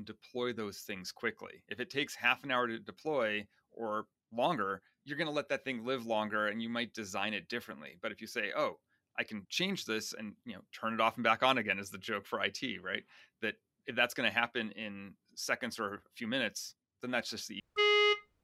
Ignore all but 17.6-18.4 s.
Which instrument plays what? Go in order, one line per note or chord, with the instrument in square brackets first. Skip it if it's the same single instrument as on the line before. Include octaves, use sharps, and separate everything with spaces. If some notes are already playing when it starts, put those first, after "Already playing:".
[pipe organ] G#4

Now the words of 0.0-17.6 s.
deploy those things quickly. If it takes half an hour to deploy or longer, you're going to let that thing live longer and you might design it differently. But if you say, oh, I can change this and you know turn it off and back on again is the joke for IT, right? That if that's going to happen in seconds or a few minutes, then that's just the